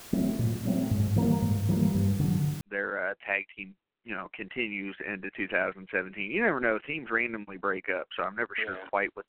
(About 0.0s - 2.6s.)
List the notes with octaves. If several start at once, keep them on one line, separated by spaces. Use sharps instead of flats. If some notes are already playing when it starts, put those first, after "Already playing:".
F#3 A3 C4
A#2
F#3 A3 C4
G#2
E3 G3 A#3
G#2
E3 G3 A#3
G2
D3
F#3